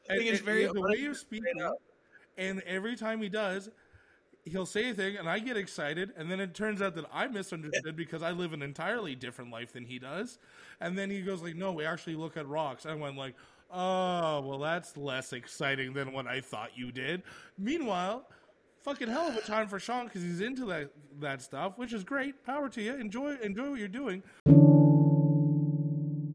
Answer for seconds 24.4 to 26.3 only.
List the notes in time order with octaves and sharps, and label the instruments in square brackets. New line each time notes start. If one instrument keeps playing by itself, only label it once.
[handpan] D3 E3 C#4 D4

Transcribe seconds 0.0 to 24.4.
I and- think it's and very the way of speaking, And every time he does, he'll say a thing and I get excited and then it turns out that I misunderstood because I live an entirely different life than he does. And then he goes like, "No, we actually look at rocks." I went like, "Oh, well that's less exciting than what I thought you did." Meanwhile, fucking hell of a time for Sean because he's into that that stuff, which is great. Power to you. Enjoy enjoy what you're doing.